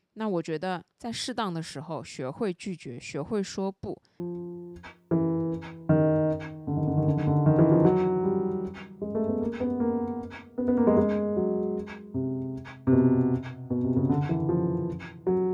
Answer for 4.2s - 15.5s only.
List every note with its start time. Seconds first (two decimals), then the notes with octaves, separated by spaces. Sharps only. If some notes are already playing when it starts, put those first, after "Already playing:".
Already playing: F3
5.11 E3
5.89 D#3
6.67 D3
6.77 D#3
6.88 D3
6.97 D#3
7.07 D3
7.17 D#3
7.27 D3
7.46 D#3
7.59 E3
7.72 F3
7.85 F#3
8.23 G3
9.02 G#3
9.15 A3
9.28 B3
9.41 A#3
9.60 B3
9.80 A#3
10.58 B3
10.68 B3
10.77 A#3
10.87 G#3
10.97 G#3
11.36 F#3
12.14 C3
12.87 C3
12.92 B2
13.70 B2
13.84 C3
13.96 C#3
14.10 D3
14.29 E3
14.49 F3
15.27 F#3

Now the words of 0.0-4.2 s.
那我觉得在适当的时候学会拒绝，学会说不，